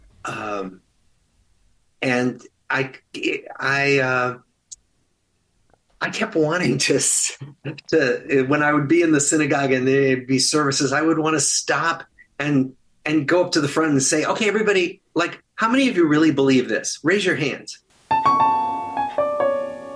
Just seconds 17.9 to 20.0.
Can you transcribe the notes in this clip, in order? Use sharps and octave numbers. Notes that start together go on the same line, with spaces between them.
A5
C#6
A5
G#5
D5
C#5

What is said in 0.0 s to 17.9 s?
um, and I, I, uh, I kept wanting to, to, when I would be in the synagogue and there'd be services, I would want to stop and, and go up to the front and say, okay, everybody, like, how many of you really believe this? Raise your hands.